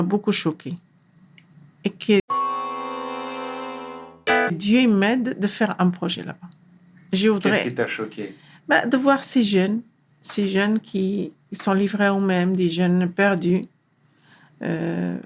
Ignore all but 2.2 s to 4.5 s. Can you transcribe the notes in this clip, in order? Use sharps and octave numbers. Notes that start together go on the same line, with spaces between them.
E2 B3 C4 C#6
B3 E4 A4 D5 F5 G5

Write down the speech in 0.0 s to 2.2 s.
beaucoup choquée. Et que